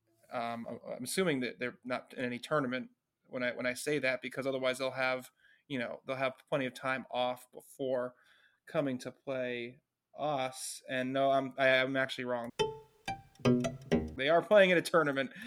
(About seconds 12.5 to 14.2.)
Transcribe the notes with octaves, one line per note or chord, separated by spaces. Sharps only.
A4
G5
B2
E5
D#2